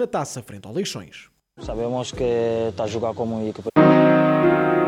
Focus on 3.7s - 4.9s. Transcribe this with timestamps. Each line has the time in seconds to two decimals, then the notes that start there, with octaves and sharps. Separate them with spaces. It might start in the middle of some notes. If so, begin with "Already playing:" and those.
3.76 D#3 F#3 C4 D#4
4.43 F4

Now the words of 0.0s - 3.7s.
na Taça frente ao Leixões. Sabemos que está a jogar como equipa